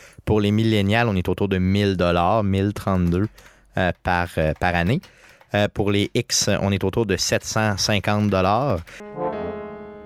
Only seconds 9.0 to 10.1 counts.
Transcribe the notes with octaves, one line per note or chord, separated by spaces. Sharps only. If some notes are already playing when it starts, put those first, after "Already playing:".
Already playing: G#3
D3 F3
A3
F2 G#3